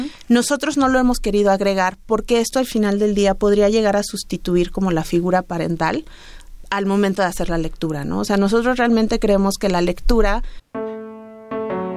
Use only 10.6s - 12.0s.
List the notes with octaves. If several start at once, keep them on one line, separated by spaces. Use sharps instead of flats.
A3
A3
F#3